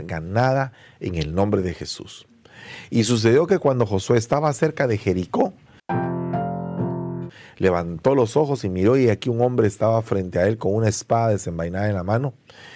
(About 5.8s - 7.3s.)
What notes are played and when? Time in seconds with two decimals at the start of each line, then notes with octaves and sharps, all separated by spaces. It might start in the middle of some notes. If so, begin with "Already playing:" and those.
5.89 F2 C3 G5
6.33 F1 F5
6.77 F2 C3